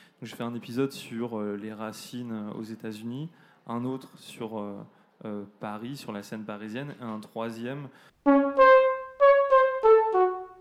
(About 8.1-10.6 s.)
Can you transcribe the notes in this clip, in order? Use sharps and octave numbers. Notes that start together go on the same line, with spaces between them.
C#4
C5
C#5
C5
A4
F#4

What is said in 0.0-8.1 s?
je fais un épisode sur les racines aux États-Unis, un autre sur Paris, sur la scène parisienne, et un troisième